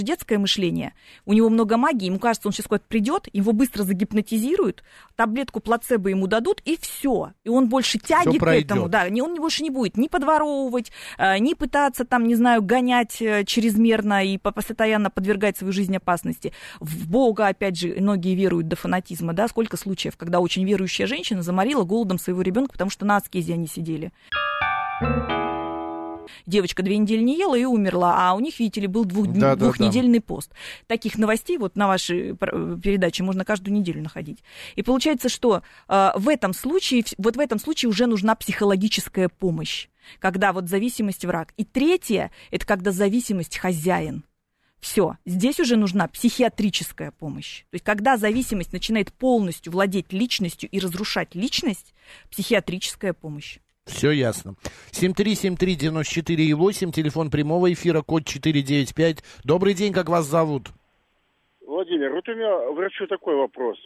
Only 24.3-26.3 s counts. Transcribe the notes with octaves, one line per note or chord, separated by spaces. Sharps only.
D5 D#6 F6 G#6
F#5 G5 A5 D6
D2 A#3 B3 C5 E6
E4 G#4 D5 F#5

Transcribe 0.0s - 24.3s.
детское мышление, у него много магии, ему кажется, он сейчас куда-то придет, его быстро загипнотизируют, таблетку плацебо ему дадут, и все. И он больше тянет к этому. Да, он больше не будет ни подворовывать, э, ни пытаться там, не знаю, гонять э, чрезмерно и постоянно подвергать свою жизнь опасности. В Бога, опять же, многие веруют до фанатизма, да, сколько случаев, когда очень верующая женщина заморила голодом своего ребенка, потому что на аскезе они сидели.